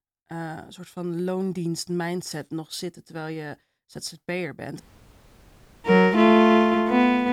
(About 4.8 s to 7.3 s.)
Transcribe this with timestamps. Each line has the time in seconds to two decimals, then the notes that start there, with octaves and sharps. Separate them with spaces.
5.86 F#3 A#4
6.16 A3 F4
6.89 B3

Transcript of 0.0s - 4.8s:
eh, een soort van loondienst mindset nog zitten terwijl je ZZP'er bent.